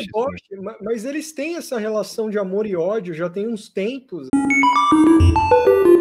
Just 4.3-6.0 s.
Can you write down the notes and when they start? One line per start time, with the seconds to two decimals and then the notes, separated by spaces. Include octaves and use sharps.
4.33 C#4
4.50 C#7
4.63 B5
4.76 D6
4.92 D#4
5.07 E4
5.20 F2
5.36 A5
5.51 B4
5.67 G4
5.85 F4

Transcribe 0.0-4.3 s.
deboche, ma- mas eles têm essa relação de amor e ódio já tem uns tempos,